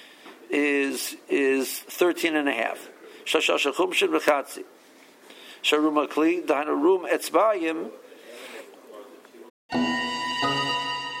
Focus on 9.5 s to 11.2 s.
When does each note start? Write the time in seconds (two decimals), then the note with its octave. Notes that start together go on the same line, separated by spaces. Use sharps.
9.72 E2 F#5 A#5 B5
10.42 C#3 B4 D#6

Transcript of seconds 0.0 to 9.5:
is is thirteen and a half. V'chatzi. Sharuma kli dahana rum etzbayim